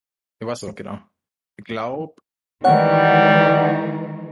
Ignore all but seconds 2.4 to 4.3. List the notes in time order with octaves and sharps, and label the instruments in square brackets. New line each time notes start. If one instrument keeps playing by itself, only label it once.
[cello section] D#3 E3 G#3 [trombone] G3 [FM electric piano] C#5 F#5